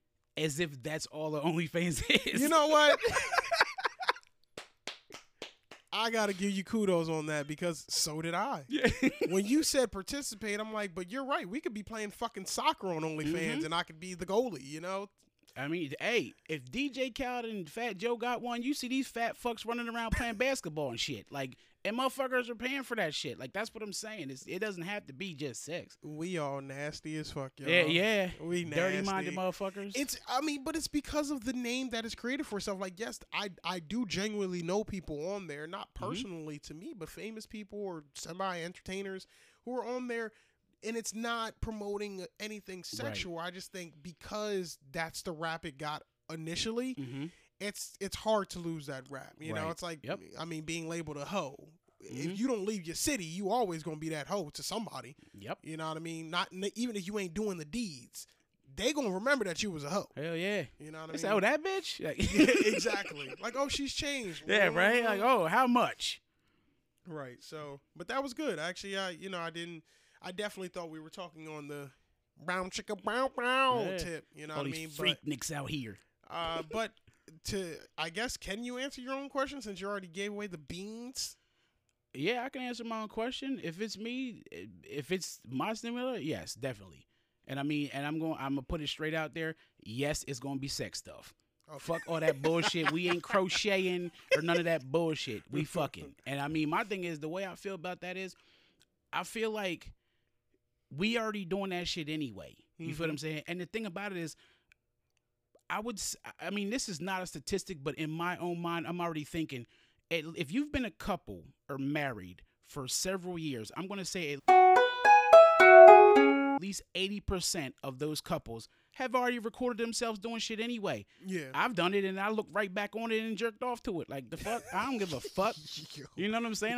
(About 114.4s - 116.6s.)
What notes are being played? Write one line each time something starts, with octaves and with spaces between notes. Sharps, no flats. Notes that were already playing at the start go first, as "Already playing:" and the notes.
F#4
B4
G#5
E5
F#4
G#4
C#4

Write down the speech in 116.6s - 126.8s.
least 80% of those couples have already recorded themselves doing shit anyway. Yeah. I've done it and I look right back on it and jerked off to it. Like the fuck, I don't give a fuck. You know what I'm saying?